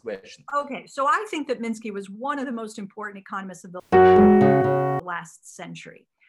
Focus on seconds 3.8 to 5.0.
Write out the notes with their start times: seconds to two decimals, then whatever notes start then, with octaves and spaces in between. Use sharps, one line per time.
3.92 F#2 F#4
4.16 G#3
4.41 C#3
4.64 C#3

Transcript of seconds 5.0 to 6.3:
last century.